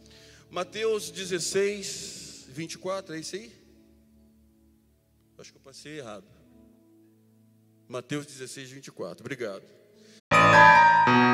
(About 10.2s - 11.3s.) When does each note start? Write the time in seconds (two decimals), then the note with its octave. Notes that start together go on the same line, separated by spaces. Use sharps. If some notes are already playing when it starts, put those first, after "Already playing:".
10.31 A1 D5 D#6 D7
10.53 A5 B5 G6 G#6
10.75 A#5
11.07 B2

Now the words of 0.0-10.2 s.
Mateus 16, 24, é isso aí? Acho que eu passei errado. Mateus 16, 24, obrigado.